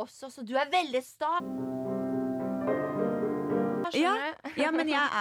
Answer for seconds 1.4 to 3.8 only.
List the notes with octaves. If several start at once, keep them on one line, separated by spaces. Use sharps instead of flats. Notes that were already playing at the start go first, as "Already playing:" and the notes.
Already playing: C3 G3 C4
C3
G3 C4
C3
G3 C4
D5
D3 C5 D#5
G3 A#3
D3
G3 A#3